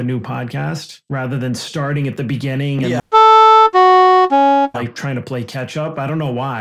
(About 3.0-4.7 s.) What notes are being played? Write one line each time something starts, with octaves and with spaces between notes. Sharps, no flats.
A4
F#4
C#4